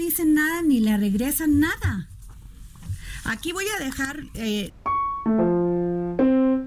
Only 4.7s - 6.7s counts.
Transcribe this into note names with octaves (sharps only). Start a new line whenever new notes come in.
C#6
A3
F3
C4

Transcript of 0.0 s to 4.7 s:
dicen nada ni le regresan nada. Aquí voy a dejar eh,